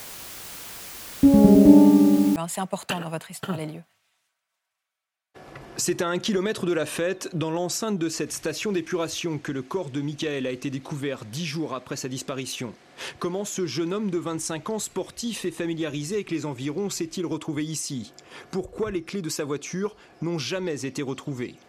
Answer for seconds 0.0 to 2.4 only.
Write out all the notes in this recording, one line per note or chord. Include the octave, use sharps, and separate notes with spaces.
C#4
G#3
G3
C#4
D4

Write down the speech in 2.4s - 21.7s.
hein. C'est important dans votre histoire, les lieux. C'est à un kilomètre de la fête, dans l'enceinte de cette station d'épuration, que le corps de Michael a été découvert dix jours après sa disparition. Comment ce jeune homme de 25 ans, sportif et familiarisé avec les environs, s'est-il retrouvé ici? Pourquoi les clés de sa voiture n'ont jamais été retrouvées?